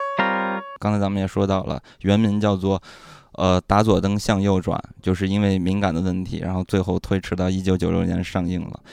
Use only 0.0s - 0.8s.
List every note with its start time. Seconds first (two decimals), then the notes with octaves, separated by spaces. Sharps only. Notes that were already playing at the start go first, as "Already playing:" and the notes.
Already playing: C#5
0.19 G3 C4 F4 A#4